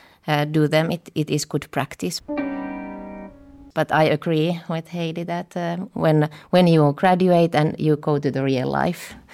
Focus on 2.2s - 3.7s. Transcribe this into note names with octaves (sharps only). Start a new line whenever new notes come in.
D4
G3 B3 C#4 D#4 G4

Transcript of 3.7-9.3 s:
But I agree with Heidi that uh, when when you graduate and you go to the real life,